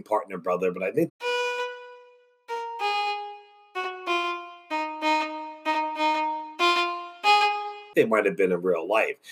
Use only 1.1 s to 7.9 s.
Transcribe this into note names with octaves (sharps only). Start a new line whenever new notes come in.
B4
A#4
G#4
F#4
F4
D#4
D#4
D#4
D#4
F4
G#4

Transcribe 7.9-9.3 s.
they might have been in real life.